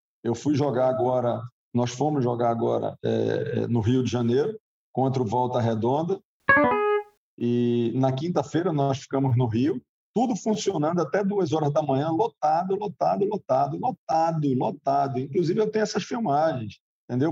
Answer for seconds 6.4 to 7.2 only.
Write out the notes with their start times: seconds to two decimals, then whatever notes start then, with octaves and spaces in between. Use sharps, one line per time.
6.49 C#5
6.57 D4
6.64 B3
6.71 G#4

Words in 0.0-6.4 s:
Eu fui jogar agora, nós fomos jogar agora é, é, no Rio de Janeiro contra o Volta Redonda